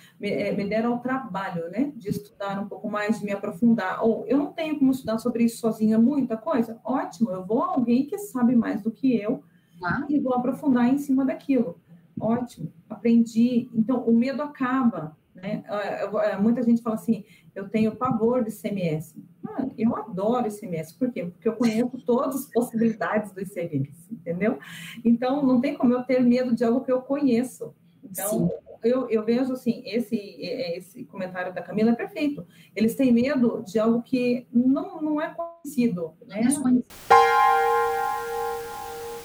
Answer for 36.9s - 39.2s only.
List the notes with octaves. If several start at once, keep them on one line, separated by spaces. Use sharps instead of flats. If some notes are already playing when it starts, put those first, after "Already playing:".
A#4 G5 G#5 C6